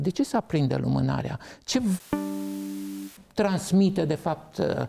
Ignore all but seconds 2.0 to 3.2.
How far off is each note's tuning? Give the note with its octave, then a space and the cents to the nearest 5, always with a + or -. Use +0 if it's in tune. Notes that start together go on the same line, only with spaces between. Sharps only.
G3 +0 D4 +0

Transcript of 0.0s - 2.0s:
de ce se aprinde lumânarea, ce